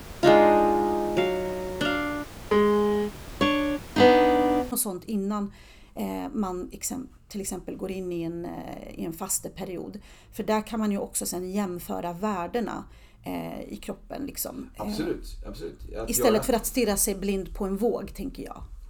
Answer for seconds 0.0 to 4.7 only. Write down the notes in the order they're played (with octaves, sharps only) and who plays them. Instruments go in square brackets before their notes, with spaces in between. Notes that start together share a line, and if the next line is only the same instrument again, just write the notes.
[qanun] G#3 D4 D#4 F4
F#3 F5
D4 F5
[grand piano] G#3
[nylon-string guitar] D4 C#5
B3 D4 D#4